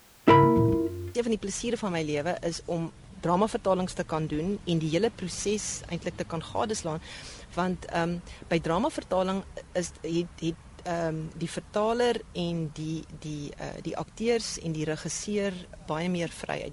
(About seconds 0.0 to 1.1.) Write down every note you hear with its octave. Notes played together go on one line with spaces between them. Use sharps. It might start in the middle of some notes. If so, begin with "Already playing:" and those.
G#2 C#3 E4 A#4 B5
A#3
F#2 A#2
F#2 F4